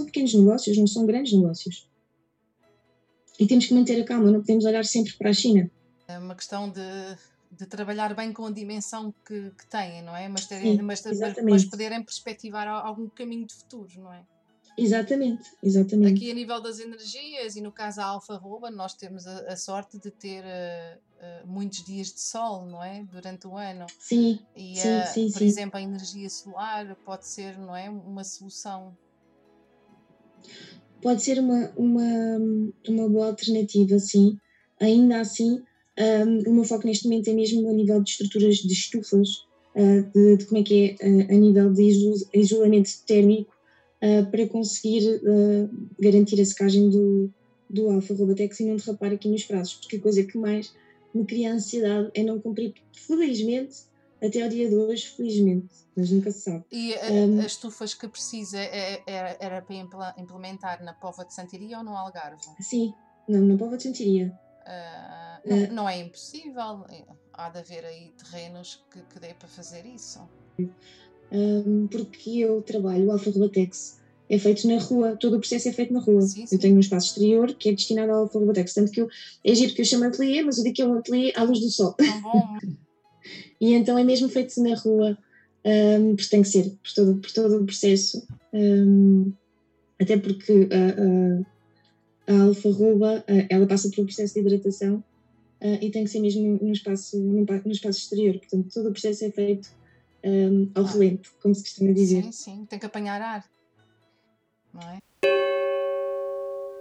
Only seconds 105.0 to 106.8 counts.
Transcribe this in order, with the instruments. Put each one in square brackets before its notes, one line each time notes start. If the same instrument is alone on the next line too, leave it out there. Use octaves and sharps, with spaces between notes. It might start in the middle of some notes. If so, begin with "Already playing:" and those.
[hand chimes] G4 C#5